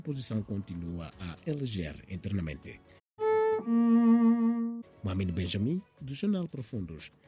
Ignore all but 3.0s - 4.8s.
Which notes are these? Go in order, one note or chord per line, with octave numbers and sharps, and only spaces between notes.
A4
A#3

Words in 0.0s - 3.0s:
a oposição continua a eleger internamente.